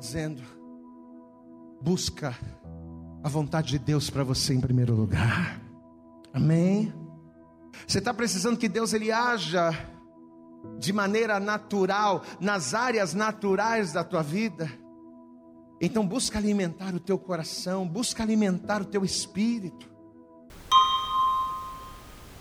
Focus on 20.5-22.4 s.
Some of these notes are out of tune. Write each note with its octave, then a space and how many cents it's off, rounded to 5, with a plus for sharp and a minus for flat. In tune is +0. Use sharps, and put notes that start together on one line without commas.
C6 +0 D#6 -5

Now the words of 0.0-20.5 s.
dizendo. Busca a vontade de Deus para você em primeiro lugar. Amém. Você está precisando que Deus ele haja de maneira natural nas áreas naturais da tua vida. Então busca alimentar o teu coração, busca alimentar o teu espírito.